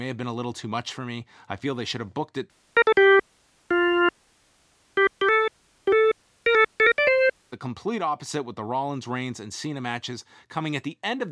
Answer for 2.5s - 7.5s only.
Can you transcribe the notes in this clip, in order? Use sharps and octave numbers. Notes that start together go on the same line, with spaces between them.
A#4
A4
G4
F4
G4
G4
A4
G4
A4
A#4
A4
A4
A#4
D5
C5